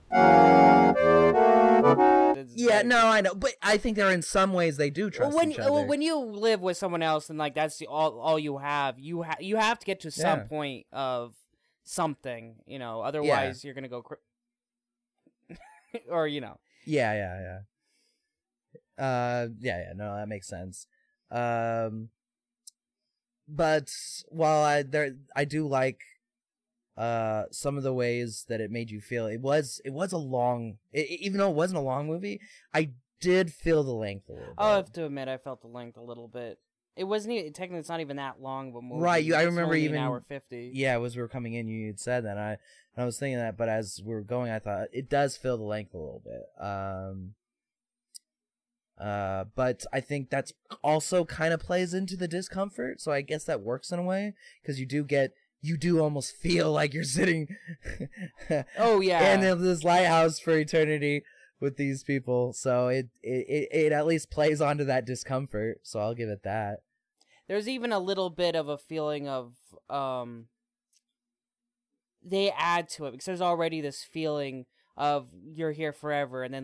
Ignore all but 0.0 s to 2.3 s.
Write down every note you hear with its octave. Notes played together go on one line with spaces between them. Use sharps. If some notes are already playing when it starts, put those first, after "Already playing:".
E2 F#3 A#3 C#4 F5 F#5
E2 C5 D5
A3 A#3 F#4
C#3 E3 B3 A4 B4 D5
C#4 D#4 F#4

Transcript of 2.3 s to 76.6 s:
It's yeah, like- no, I know, but I think there are in some ways they do trust when each other. well, when you live with someone else and like that's the, all all you have, you ha- you have to get to some Yeah. point of something, you know. Otherwise, you're gonna go, cr- or you know, Yeah, yeah, yeah. Uh, yeah, yeah. No, that makes sense. Um, but while I there, I do like uh some of the ways that it made you feel. It was it was a long, i i- even though it wasn't a long movie. I did feel the length a little. I'll have to admit I felt the length a little bit. It wasn't even technically. It's not even that long of a movie. Right, you- I remember even- an hour fifty. Yeah, as we were coming in, you had said that. And I and I was thinking that, but as we were going, I thought it does fill the length a little bit. Um. Uh, but I think that's also kind of plays into the discomfort. So I guess that works in a way because you do get you do almost feel like you're sitting. Oh yeah. in this lighthouse for eternity with these people. So it, it it at least plays onto that discomfort. So I'll give it that. there's even a little bit of a feeling of um they add to it because there's already this feeling of you're here forever and then